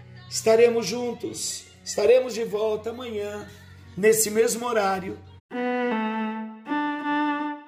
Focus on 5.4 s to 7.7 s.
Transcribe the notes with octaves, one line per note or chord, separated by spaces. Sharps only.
B3
A3
D4
D4